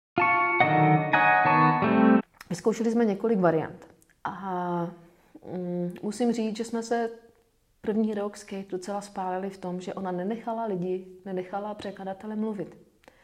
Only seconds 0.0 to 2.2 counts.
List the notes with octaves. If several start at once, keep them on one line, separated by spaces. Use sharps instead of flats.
F4 A5 C#6
D3 D#3 F#3 D#5 F#5
C#5 D#5 F#5 G#5 A#5
D#3 B3 A5 C#6
G3 A3 C4